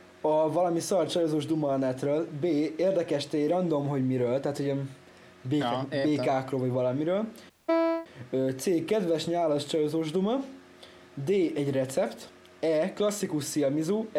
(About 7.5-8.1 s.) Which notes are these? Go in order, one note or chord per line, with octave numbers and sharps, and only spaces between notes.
E4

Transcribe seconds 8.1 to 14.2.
Ö, C. Kedves nyálas csajozós duma. D. Egy recept. E. Klasszikus szilmizu.